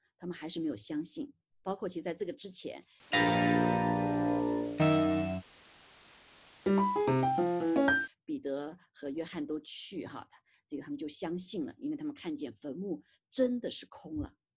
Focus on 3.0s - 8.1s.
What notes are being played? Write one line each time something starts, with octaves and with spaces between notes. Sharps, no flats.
A#1 D4 G4 B4 F5 A#5 B5 A6
F#2 D#3 E5
G3
B5
G#4
C3
G5
F3
E3
C#4
G6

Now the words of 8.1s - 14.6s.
彼得和约翰都去哈，这个他们就相信了，因为他们看见坟墓真的是空了，